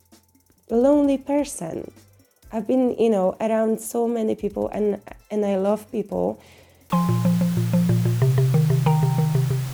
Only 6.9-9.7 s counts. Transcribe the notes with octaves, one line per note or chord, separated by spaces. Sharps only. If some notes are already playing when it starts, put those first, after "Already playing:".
F3 G#5 C6
A#2
F3
F3
A#2
F3
A#2
A#2
C3
C3
D#3
C3
D#3 G5 A#5
C3
D#3
C3
C3